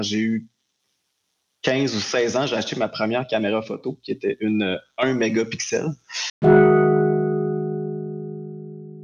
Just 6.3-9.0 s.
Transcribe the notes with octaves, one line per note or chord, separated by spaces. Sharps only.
D#3 G#3 F#4 G#4 E5 F#5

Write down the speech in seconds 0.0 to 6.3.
j'ai eu 15 ou 16 ans, j'ai acheté ma première caméra photo qui était une 1 mégapixel.